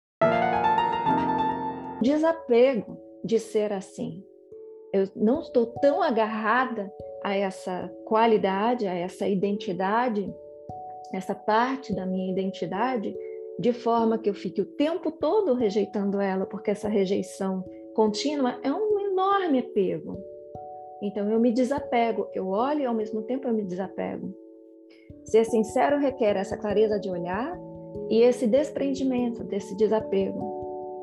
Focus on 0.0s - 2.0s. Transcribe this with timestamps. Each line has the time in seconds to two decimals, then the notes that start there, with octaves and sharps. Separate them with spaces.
0.21 A#2 F3 A#3 E5
0.32 F5
0.42 F#5
0.53 G#5
0.64 A5
0.78 A#5
0.93 A#5
1.06 F2 C3 F3 A#3 D#4 A5
1.17 A#5
1.28 A5
1.38 A5
1.49 A#5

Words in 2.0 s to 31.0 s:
desapego de ser assim. Eu não estou tão agarrada a essa qualidade, a essa identidade, essa parte da minha identidade, de forma que eu fique o tempo todo rejeitando ela, porque essa rejeição contínua é um enorme apego. Então eu me desapego, eu olho e ao mesmo tempo eu me desapego. Ser sincero requer essa clareza de olhar e esse desprendimento desse desapego,